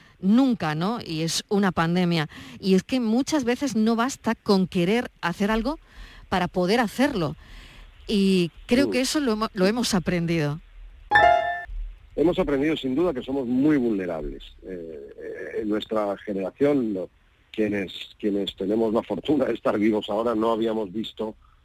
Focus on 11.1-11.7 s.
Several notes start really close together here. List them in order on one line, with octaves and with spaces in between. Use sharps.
G#5 A6 E5 F5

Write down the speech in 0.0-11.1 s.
nunca, ¿no? Y es una pandemia. Y es que muchas veces no basta con querer hacer algo para poder hacerlo. Y creo que eso lo, lo hemos aprendido.